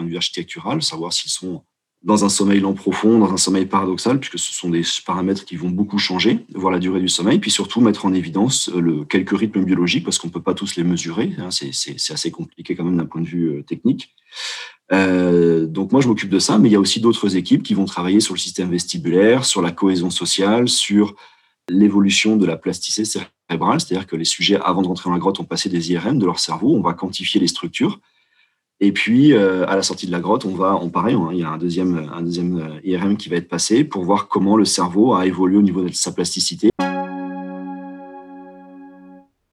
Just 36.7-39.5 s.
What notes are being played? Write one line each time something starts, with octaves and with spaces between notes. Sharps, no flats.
F#3 C#4 G#5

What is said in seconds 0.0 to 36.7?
de vue architectural, savoir s'ils sont dans un sommeil lent profond, dans un sommeil paradoxal, puisque ce sont des paramètres qui vont beaucoup changer, voir la durée du sommeil, puis surtout mettre en évidence euh, le, quelques rythmes biologiques, parce qu'on ne peut pas tous les mesurer, hein, c'est assez compliqué quand même d'un point de vue euh, technique. Euh, donc moi, je m'occupe de ça, mais il y a aussi d'autres équipes qui vont travailler sur le système vestibulaire, sur la cohésion sociale, sur l'évolution de la plasticité cérébrale, c'est-à-dire que les sujets, avant de rentrer dans la grotte, ont passé des IRM de leur cerveau, on va quantifier les structures. Et puis, euh, à la sortie de la grotte, on va, on pareil, hein, il y a un deuxième, un deuxième euh, IRM qui va être passé pour voir comment le cerveau a évolué au niveau de sa plasticité.